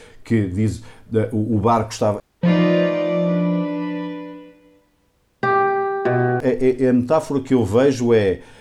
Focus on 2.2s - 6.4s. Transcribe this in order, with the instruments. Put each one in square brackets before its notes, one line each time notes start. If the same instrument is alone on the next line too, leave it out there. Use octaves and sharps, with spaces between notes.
[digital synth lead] F3 [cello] A3 D5 [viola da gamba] D#4 F4 B4
[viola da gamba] D4 B4
[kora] G4
B2